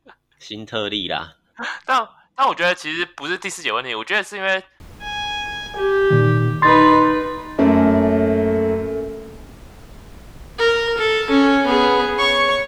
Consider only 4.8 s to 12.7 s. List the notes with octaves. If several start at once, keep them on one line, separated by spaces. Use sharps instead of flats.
G#5
G4
A#2 D#3
D#4 B4 C6 A6
F#2 A3 A#3 C#4
A#4
A4
C#4
B3 G#4
C#5 C#6